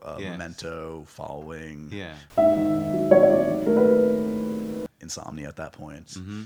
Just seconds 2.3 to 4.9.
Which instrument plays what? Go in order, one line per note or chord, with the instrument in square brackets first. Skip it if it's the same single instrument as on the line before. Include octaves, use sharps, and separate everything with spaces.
[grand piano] G#2 [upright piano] E5
[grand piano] D#3
G#2
F#3
[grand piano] F#3 [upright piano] C#5
[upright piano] C#5
[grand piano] F#3 [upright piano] D5
[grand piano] D#3
[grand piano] A3 [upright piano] A#4
[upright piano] B4